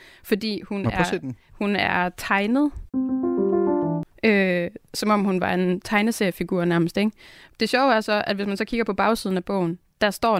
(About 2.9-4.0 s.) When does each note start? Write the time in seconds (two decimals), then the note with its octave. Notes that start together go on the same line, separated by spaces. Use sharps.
2.94 C4
3.09 C4
3.23 F4
3.37 G3
3.52 F4
3.67 D4
3.82 E3